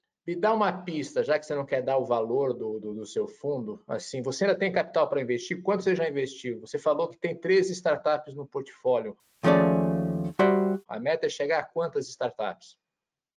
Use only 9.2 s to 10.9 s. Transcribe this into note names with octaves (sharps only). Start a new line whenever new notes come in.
D#2 F3 A3 C#4 G#4 D5
G3 F#4 C5 D5 E5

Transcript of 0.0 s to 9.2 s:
me dá uma pista, já que você não quer dar o valor do, do, do seu fundo, assim, você ainda tem capital para investir? Quanto você já investiu? Você falou que tem 13 startups no portfólio.